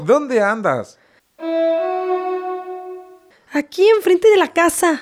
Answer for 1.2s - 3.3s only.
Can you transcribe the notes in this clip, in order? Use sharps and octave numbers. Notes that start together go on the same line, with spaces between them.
E4
F#4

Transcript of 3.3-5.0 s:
Aquí enfrente de la casa.